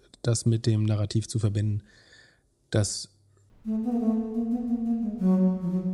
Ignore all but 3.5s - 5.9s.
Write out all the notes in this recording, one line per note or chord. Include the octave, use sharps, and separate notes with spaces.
A3
B3
A#3
A3
A#3
B3
A#3
A#3
G#3
F#3
F3
F#3